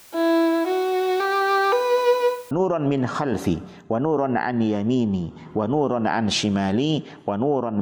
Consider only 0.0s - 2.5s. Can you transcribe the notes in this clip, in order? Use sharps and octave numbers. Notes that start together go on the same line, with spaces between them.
E4
F#4
G4
B4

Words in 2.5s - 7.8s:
nuran min khalfi wa nuran an yamini wa nuran an shimali wa nuran